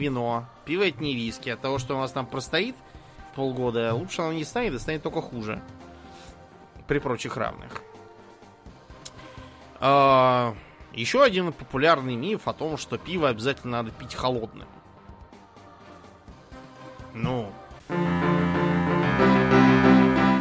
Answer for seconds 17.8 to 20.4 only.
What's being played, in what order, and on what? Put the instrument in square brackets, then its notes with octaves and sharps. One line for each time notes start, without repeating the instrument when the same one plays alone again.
[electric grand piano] D3 F3
F2
D3 F3
F2
D3 F3
F2
D3 F3
C2
C3 G3 C4 E4
C2
C3 G3 C4 E4
C2
C3 G3 C4 E4
C2
C3 G3 C4 E4